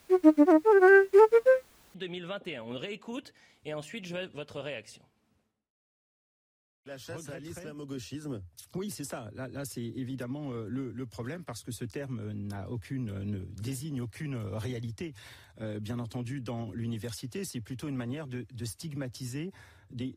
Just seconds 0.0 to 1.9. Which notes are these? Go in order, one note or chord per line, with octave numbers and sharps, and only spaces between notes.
F#4
D#4
D4
F#4
D#4
A4
G4
F#4
G4
G4
A4
A#4
C5